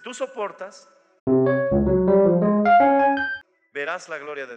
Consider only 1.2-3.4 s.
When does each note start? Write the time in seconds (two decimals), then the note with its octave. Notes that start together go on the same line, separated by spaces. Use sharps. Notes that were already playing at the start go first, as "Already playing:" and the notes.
1.27 C3
1.46 C#5
1.72 C#2
1.86 F#3
2.08 G3
2.25 F3
2.42 G#3
2.65 F5
2.80 C#4
2.99 G#5
3.17 G6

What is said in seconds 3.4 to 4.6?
verás la gloria de